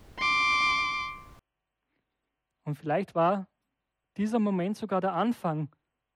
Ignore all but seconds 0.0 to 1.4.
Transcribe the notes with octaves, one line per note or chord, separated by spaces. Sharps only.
C6 D6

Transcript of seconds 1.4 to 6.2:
Und vielleicht war dieser Moment sogar der Anfang